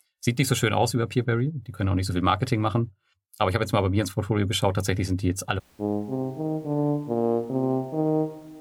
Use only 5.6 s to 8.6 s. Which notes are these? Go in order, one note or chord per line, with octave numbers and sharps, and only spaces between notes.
G#2
C3
D#3
D3
A#2
C3
D#3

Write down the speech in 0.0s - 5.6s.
Sieht nicht so schön aus wie bei Peerberry, die können auch nicht so viel Marketing machen. Aber ich habe jetzt mal bei mir ins Portfolio geschaut, tatsächlich sind die jetzt alle